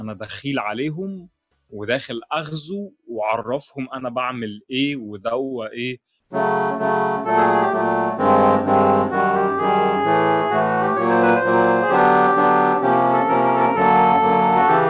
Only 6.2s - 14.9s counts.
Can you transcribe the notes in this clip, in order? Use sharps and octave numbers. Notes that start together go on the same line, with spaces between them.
C#3 F#3 A3
C#3 F#3 A3
A#2 F#3 A3 A4
G#4
G#4
G4
A#2 F#3 A3
G2 D#3 G#3 C4
G2 D#3 G#3 C4
F#2 D#3 G3 F#4
G4
F#2 D#3 G3 G#4
A2 E3 A3
A2 E3 A3 F#4
F#4
G4
A#2 F#3 A#3 C#5
C5
B4
C5
A#2 F#3 A#3
G#4
D3 F#3 B3 D4 G4
D3 F#3 B3 D4
C3 F3 A#3 C#4 G4
A4
C3 F3 A#3 C#4 A#4
A#4
A4
A#4
F#2 D3 F#3 A#3 A4
F#2 D3 F#3 A#3
F#4
C#3 E3 G4